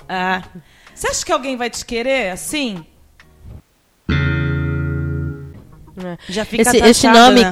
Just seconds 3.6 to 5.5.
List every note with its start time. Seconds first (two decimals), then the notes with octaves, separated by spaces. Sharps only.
4.09 E2 C#3